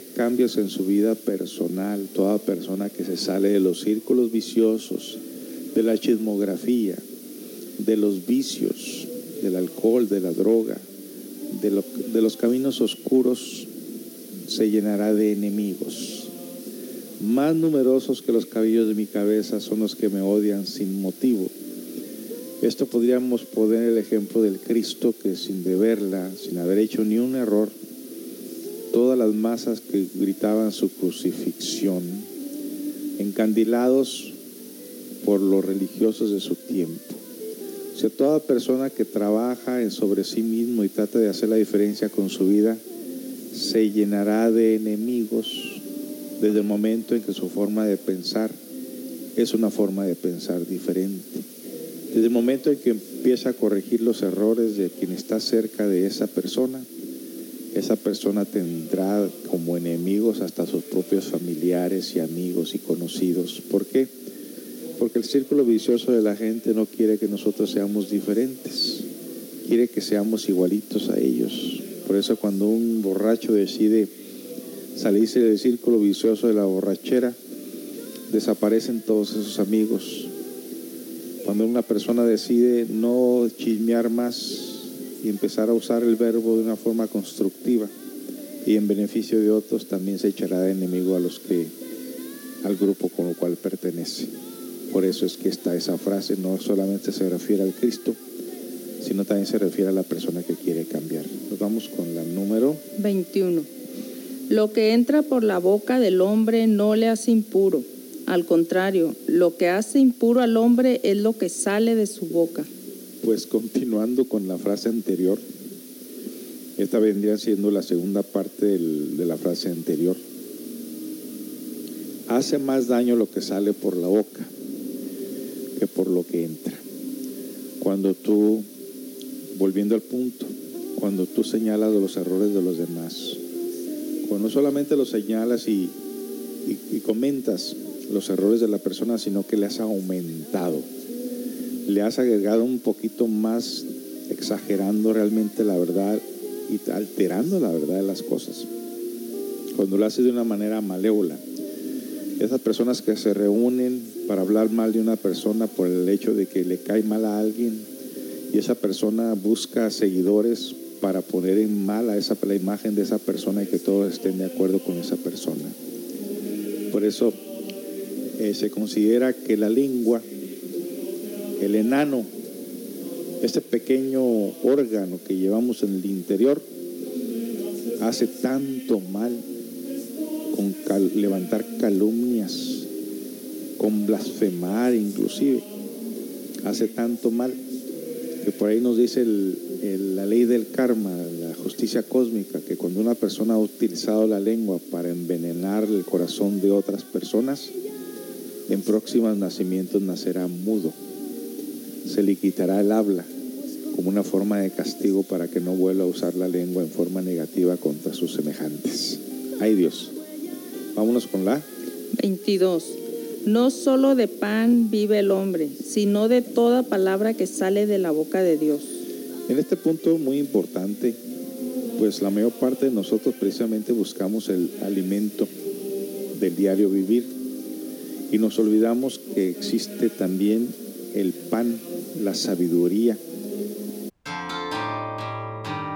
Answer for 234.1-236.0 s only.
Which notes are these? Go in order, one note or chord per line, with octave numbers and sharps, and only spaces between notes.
F2 D3 F3 A4 C5
F4 A4
A2 G3 D#4 G4
A2 G3
G2 D#3 G3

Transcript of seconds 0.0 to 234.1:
cambios en su vida personal, toda persona que se sale de los círculos viciosos, de la chismografía, de los vicios, del alcohol, de la droga, de, lo- de los caminos oscuros, se llenará de enemigos. Más numerosos que los cabellos de mi cabeza son los que me odian sin motivo. Esto podríamos poner el ejemplo del Cristo que sin deberla, sin haber hecho ni un error, todas las masas que gritaban su crucifixión, encandilados por los religiosos de su tiempo. O sea, toda persona que trabaja en sobre sí mismo y trata de hacer la diferencia con su vida, se llenará de enemigos desde el momento en que su forma de pensar es una forma de pensar diferente. Desde el momento en que empieza a corregir los errores de quien está cerca de esa persona, esa persona tendrá como enemigos hasta sus propios familiares y amigos y conocidos. ¿Por qué? Porque el círculo vicioso de la gente no quiere que nosotros seamos diferentes, quiere que seamos igualitos a ellos. Por eso cuando un borracho decide salirse del círculo vicioso de la borrachera, desaparecen todos esos amigos. Cuando una persona decide no chismear más y empezar a usar el verbo de una forma constructiva y en beneficio de otros, también se echará de enemigo a los que al grupo con el cual pertenece. Por eso es que está esa frase, no solamente se refiere al Cristo, sino también se refiere a la persona que quiere cambiar. Nos vamos con la número 21. Lo que entra por la boca del hombre no le hace impuro. Al contrario, lo que hace impuro al hombre es lo que sale de su boca. Pues continuando con la frase anterior, esta vendría siendo la segunda parte de la frase anterior. Hace más daño lo que sale por la boca que por lo que entra. Cuando tú, volviendo al punto, cuando tú señalas los errores de los demás, cuando no solamente los señalas y comentas los errores de la persona, sino que le has aumentado le has agregado un poquito más, exagerando realmente la verdad y alterando la verdad de las cosas. Cuando lo haces de una manera malévola. Esas personas que se reúnen para hablar mal de una persona por el hecho de que le cae mal a alguien y esa persona busca seguidores para poner en mal a esa, la imagen de esa persona y que todos estén de acuerdo con esa persona. Por eso eh, se considera que la lengua el enano, este pequeño órgano que llevamos en el interior, hace tanto mal con levantar calumnias, con blasfemar inclusive, hace tanto mal que por ahí nos dice la ley del karma, la justicia cósmica, que cuando una persona ha utilizado la lengua para envenenar el corazón de otras personas, en próximos nacimientos nacerá mudo se le quitará el habla como una forma de castigo para que no vuelva a usar la lengua en forma negativa contra sus semejantes. Ay Dios. Vámonos con la 22. No solo de pan vive el hombre, sino de toda palabra que sale de la boca de Dios. En este punto muy importante, pues la mayor parte de nosotros precisamente buscamos el alimento del diario vivir y nos olvidamos que existe también el pan, la sabiduría,